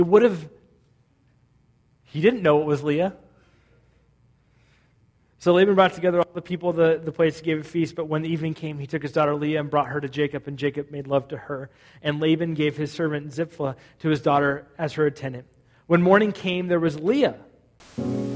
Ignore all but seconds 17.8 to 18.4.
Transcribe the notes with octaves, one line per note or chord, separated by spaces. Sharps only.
B2 G#3 C#4